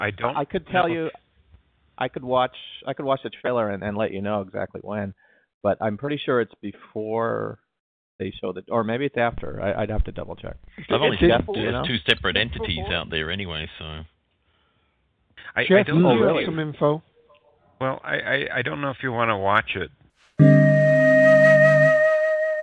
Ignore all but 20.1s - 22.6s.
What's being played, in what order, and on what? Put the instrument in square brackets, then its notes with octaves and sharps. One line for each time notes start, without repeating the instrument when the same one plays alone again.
[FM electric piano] D3 G3 C4 [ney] D#5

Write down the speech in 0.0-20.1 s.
I don't. I could tell know. you. I could watch. I could watch the trailer and, and let you know exactly when, but I'm pretty sure it's before they show the, or maybe it's after. I, I'd have to double check. I've only It's seen you know? there's two separate entities out there anyway, so I, I don't you know. have really? some info. Well, I, I I don't know if you want to watch it,